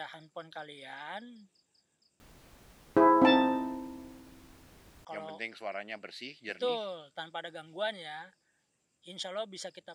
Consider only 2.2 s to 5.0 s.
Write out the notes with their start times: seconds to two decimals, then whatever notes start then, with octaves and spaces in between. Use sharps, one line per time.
2.97 E4 G#4 C5
3.22 C4 D#4 A5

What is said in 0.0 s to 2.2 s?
handphone kalian Yang